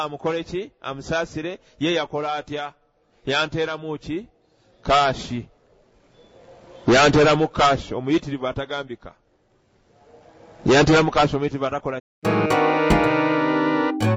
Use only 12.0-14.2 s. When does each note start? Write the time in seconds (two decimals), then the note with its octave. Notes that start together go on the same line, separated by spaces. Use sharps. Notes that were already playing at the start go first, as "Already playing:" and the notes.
12.25 A2 D#3 E3 F#3 G#3
12.50 C4 D4 F#4 A#4 B4
12.90 D#4 F4 G#4
13.04 C3
14.00 A2 F3 F#3